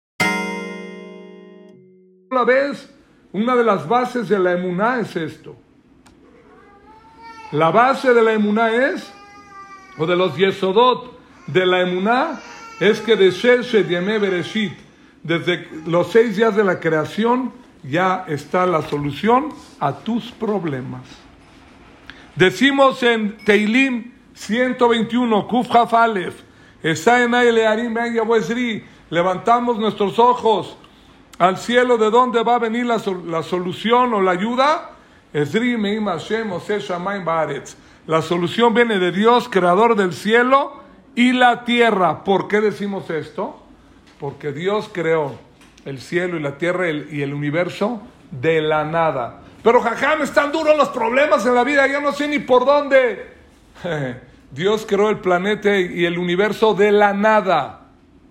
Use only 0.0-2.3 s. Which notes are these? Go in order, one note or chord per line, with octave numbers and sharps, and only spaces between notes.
F#3 G#3 D#4 A#4 C7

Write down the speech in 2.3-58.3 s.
la ves. Una de las bases de la emuná es esto. La base de la emuná es, o de los yesodot de la emuná, es que de Sheshet Yemé Bereshit, desde los seis días de la creación, ya está la solución a tus problemas. Decimos en Teilim 121, Kuf Hafalef, levantamos nuestros ojos al cielo, ¿de dónde va a venir la, la solución o la ayuda? La solución viene de Dios, creador del cielo y la tierra. ¿Por qué decimos esto? Porque Dios creó el cielo y la tierra y el universo de la nada. Pero jajam, están duros los problemas en la vida, yo no sé ni por dónde. Dios creó el planeta y el universo de la nada.